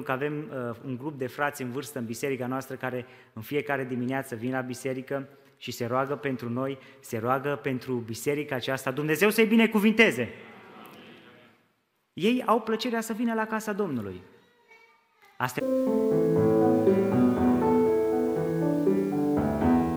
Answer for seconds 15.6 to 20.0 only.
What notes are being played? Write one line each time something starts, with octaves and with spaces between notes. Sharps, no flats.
C4
A3
E3
A2
B3
G3
B2
E2
A4
E4
B3
E3
D4
G3
D3
D2
E2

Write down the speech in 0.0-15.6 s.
că avem uh, un grup de frați în vârstă în biserica noastră care în fiecare dimineață vin la biserică și se roagă pentru noi, se roagă pentru biserica aceasta. Dumnezeu să-i binecuvinteze! Ei au plăcerea să vină la casa Domnului. Asta